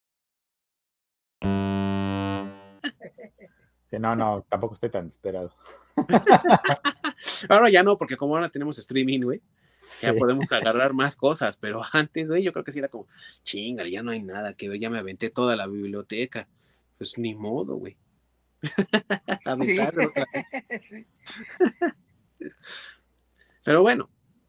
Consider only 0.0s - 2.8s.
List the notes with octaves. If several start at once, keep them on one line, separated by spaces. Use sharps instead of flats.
G2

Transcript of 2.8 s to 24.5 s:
Sí, no, no, tampoco estoy tan esperado. ahora ya no, porque como ahora tenemos streaming, güey, ya podemos agarrar más cosas, pero antes, güey, yo creo que sí era como, chingale, ya no hay nada que ver, ya me aventé toda la biblioteca. Pues ni modo, güey. sí. Pero bueno,